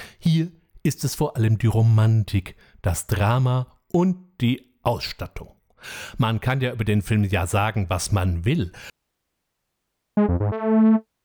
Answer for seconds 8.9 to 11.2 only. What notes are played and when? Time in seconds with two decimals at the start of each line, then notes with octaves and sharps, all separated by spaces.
10.17 G#3
10.29 F2
10.40 G#2
10.52 A3